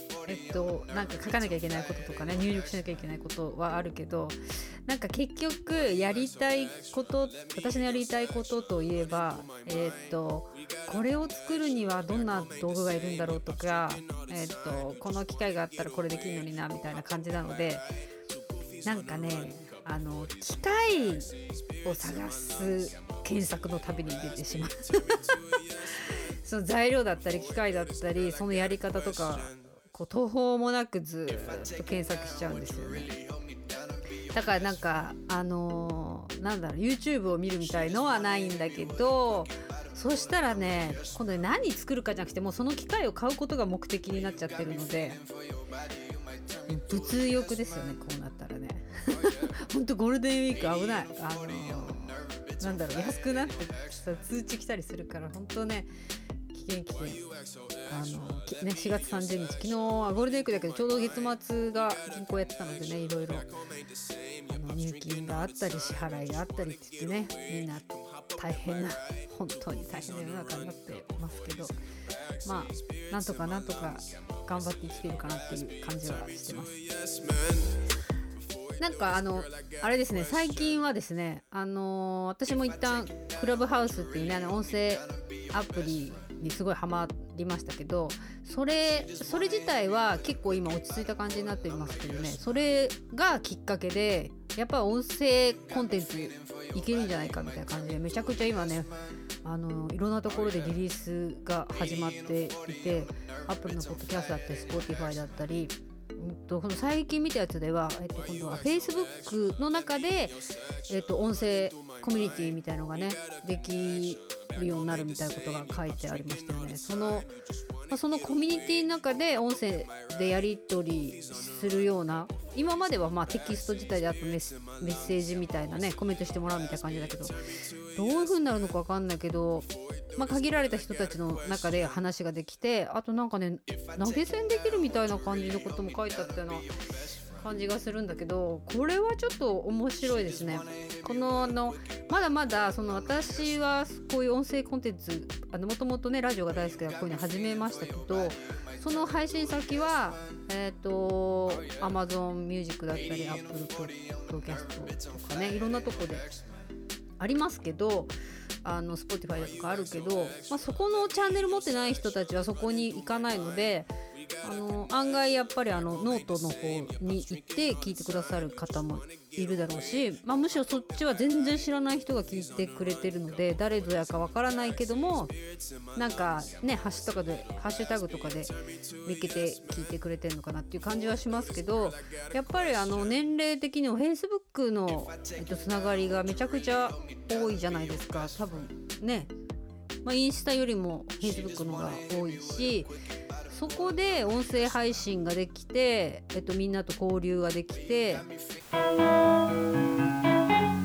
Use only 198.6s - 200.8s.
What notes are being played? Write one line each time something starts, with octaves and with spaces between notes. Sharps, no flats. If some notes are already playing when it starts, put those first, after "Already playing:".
E3 E4
G#2 E4
G#2
E3
C#3
C#3
C#3 E4
F#2 G#4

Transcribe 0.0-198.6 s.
えっとなんか書かなきゃいけないこととかね入力しなきゃいけないことはあるけどなんか結局やりたいこと私のやりたいことといえばえっとこれを作るにはどんな道具がいるんだろうとかえっとこの機械があったらこれできるのになみたいな感じなのでなんかねあの機械を探す検索の旅に出てしまう。その材料だったり機械だったりそのやり方とかこう途方もなくずっと検索しちゃうんですよね。だからなんかあのーなんだろう YouTube を見るみたいのはないんだけど そしたらね今度何作るかじゃなくてもうその機械を買うことが目的になっちゃってるので物欲ですよねこうなったらね。ほんとゴールデンウィーク危ない。あのーなんだろう安くなってさ通知来たりするから本当ね危険危険 あのきね、4月30日昨日はゴールデンウィークだけどちょうど月末が銀行やってたのでねいろいろあ の入金があったり支払いがあったりって言ってねみんな大変な本当に大変な世の中になってますけどまあなんとかなんとか頑張って生きてるかなっていう感じはしてます。なんかあのあれですね最近はですねあのー私も一旦クラブハウスっていうねあの音声アプリにすごいハマりましたけどそれそれ自体は結構今落ち着いた感じになっていますけどね。それがきっかけでやっぱ音声コンテンツいけるんじゃないかみたいな感じでめちゃくちゃ今ねあのいろんなところでリリースが始まっていて アップルのポッドキャストだったり Spotify だったり うんとこの最近見たやつでは、えっと、今度は Facebook の中で、えっと、音声コミュニティみたいのがねできるようになるみたいなことが書いてありましたよね。その、そのコミュニティの中で音声でやり取りするような今まではまテキスト自体であとメッセメッセージみたいなねコメントしてもらうみたいな感じだけどどういう風になるのか分かんないけど、まあ、限られた人たちの中で話ができてあとなんかね投げ銭できるみたいな感じのことも書いてあったような感じがするんだけどこれはちょっと面白いですね。このあのまだまだその私はこういう音声コンテンツもともとねラジオが大好きでこういうの始めましたけどその配信先はえっ、と Amazon Music だったり Apple Podcast とかねいろんなとこで ありますけど あの Spotify とかあるけど、まあ、そこのチャンネル持ってない人たちはそこに行かないので あの案外やっぱりあのノートの方に行って聞いてくださる方もいるだろうし、まあ、むしろそっちは全然知らない人が聞いてくれてるので誰ぞやかわからないけどもなんかねハッシュタグでハッシュタグとかで見つけて聞いてくれてるのかなっていう感じはしますけど やっぱりあの年齢的にも Facebook の、えっと、つながりがめちゃくちゃ 多いじゃないですか。多分ね、まあ、インスタよりも Facebook の方が多いし そこで音声配信ができて、えっと、みんなと交流ができて